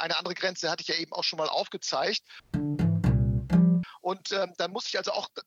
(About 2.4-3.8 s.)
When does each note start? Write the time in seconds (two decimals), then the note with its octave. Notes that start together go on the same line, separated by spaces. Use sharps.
2.54 D3
2.79 G#2 E3
3.04 C2 A#2
3.50 F3 G3